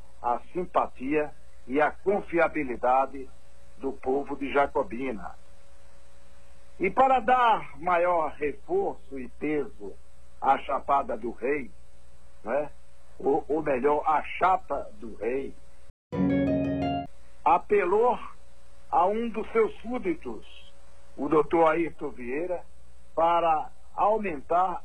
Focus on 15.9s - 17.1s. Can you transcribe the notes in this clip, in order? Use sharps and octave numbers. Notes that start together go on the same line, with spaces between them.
D#2 C#3 F#3 B4
C#5
D#5
D#5
F5